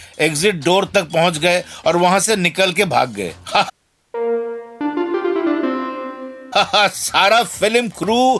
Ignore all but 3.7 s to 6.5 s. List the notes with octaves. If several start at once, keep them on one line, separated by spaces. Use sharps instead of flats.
A#3
D4
F4
G4
F4
E4
D4
C4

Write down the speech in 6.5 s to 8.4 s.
सारा फ़िल्म क्रू